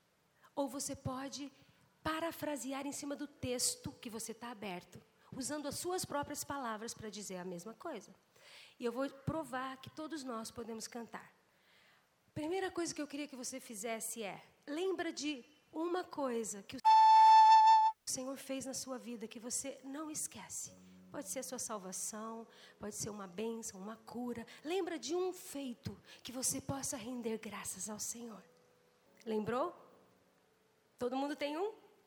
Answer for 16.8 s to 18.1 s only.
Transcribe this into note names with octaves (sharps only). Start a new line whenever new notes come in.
A5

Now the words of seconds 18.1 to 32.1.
Senhor fez na sua vida que você não esquece. Pode ser a sua salvação, pode ser uma bênção, uma cura. Lembra de um feito que você possa render graças ao Senhor. Lembrou? Todo mundo tem um?